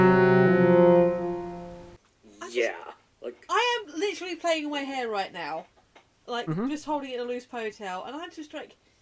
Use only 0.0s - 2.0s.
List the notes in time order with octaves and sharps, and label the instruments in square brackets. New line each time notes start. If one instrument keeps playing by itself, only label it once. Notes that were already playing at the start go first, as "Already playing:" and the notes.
Already playing: [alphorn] C3 [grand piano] F#3
[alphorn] F3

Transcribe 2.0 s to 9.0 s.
Yeah. Like I am literally playing with my hair right now, like Mhm. just holding it in a loose ponytail, and I'm just like,